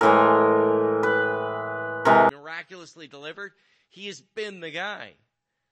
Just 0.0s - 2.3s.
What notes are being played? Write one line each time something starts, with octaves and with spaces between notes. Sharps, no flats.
A2 E3 G#3 A#4
B4
C3 E3 G#3 A#4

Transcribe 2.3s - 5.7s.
miraculously delivered, he has been the guy.